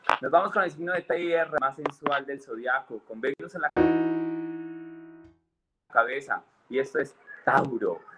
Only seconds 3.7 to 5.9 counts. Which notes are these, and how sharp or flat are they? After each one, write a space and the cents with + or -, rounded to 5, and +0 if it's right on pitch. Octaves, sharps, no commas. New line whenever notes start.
E3 +0 D#4 +0 F#4 -20